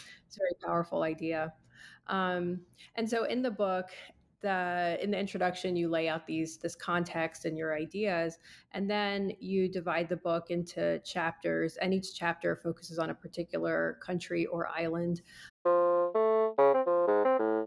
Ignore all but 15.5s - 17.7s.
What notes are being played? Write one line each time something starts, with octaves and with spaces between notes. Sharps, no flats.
F3
A3
C#3
C4
F3
G#2
C4
A2